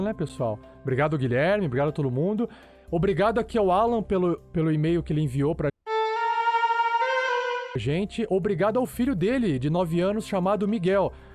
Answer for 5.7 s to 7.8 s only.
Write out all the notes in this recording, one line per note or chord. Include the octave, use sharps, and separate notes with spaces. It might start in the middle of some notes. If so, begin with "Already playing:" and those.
A4
A#4
C5
B4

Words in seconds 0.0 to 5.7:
né, pessoal? Obrigado, Guilherme, obrigado a todo mundo. Obrigado aqui ao Alan pelo, pelo e-mail que ele enviou pra